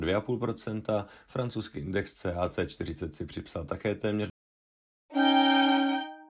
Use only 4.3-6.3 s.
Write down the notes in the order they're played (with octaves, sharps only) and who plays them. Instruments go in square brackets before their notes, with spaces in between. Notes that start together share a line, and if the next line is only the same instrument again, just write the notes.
[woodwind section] C#4 [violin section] D#4 G5 G6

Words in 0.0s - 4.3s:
2,5%, francouzský index CAC 40 si připsal také téměř